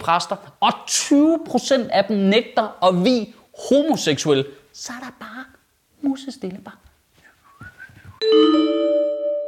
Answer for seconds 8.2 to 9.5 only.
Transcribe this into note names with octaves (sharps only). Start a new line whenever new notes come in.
A4
D#4
E4
D5